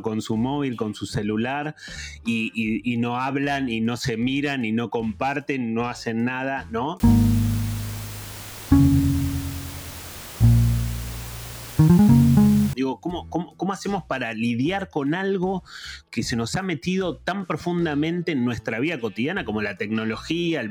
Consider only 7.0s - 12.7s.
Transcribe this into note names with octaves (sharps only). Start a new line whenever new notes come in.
G#1 G#2 A#3
F1 D#2 C#3 C#4
A#1 A#2
D#3
F3
G#3
F1 F2 C#3 A#3
G#3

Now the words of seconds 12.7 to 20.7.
Digo, ¿cómo, cómo, hacemos para lidiar con algo que se nos ha metido tan profundamente en nuestra vida cotidiana como la tecnología, el